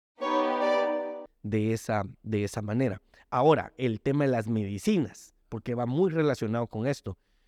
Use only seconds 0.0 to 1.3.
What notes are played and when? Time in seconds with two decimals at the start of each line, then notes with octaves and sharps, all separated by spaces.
0.21 B3 D#4 G4 C#5
0.61 D5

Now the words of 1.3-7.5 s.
de esa, de esa manera. Ahora, el tema de las medicinas, porque va muy relacionado con esto